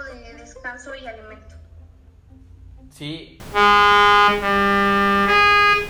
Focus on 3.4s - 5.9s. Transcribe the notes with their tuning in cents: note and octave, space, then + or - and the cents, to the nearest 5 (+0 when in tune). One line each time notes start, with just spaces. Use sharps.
G#3 -20
G3 +30
G#4 -20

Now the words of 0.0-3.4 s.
de descanso y alimento. Sí,